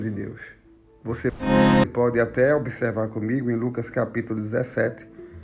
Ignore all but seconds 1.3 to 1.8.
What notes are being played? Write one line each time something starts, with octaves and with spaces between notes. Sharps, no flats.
C#3 F3 G#3 C4 D#4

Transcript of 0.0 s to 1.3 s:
de Deus. Você